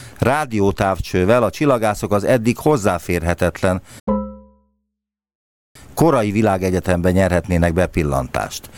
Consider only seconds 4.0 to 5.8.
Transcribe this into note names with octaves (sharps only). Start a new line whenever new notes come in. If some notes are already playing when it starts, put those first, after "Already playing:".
C2 G#3 A4 C5 B5 E6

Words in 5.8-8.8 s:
korai világegyetemben nyerhetnének bepillantást.